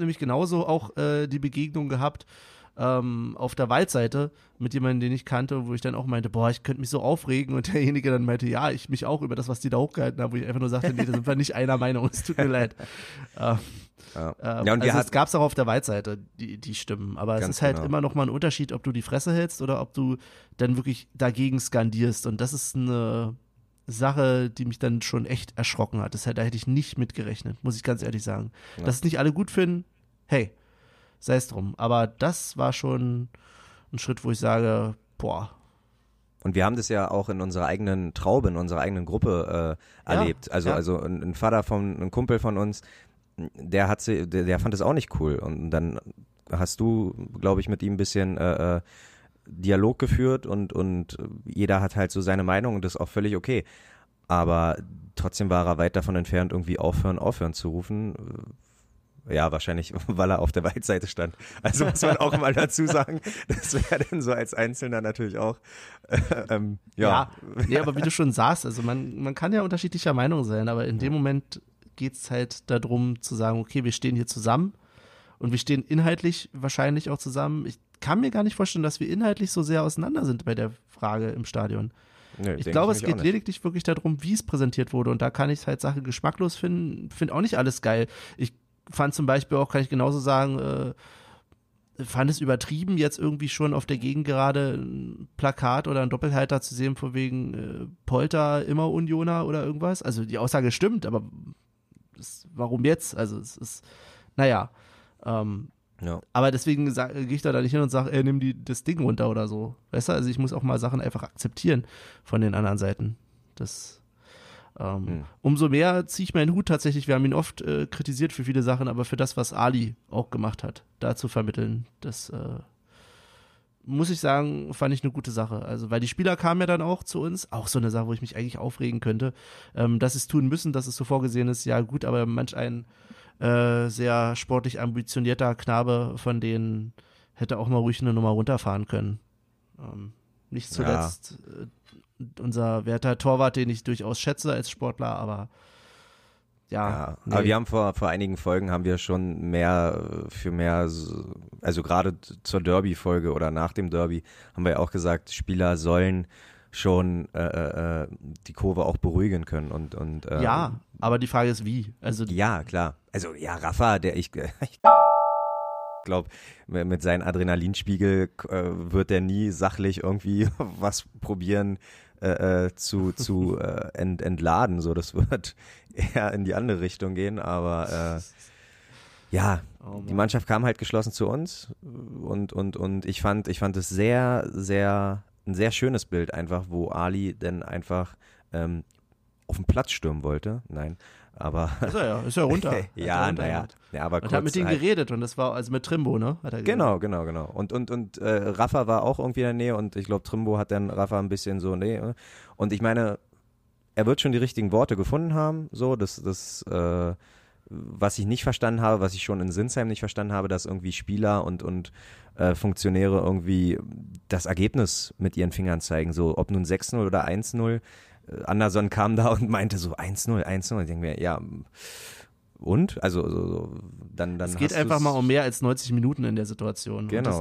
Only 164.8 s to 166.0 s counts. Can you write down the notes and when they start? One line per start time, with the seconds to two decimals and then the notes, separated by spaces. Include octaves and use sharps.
164.84 D5 E5 G#5 A5 D6 E6